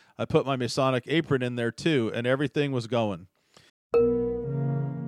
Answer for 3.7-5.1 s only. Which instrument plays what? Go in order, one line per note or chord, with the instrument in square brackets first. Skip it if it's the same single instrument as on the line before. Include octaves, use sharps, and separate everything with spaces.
[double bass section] B1 B3 [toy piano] A#4
[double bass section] C#3 E3 A#3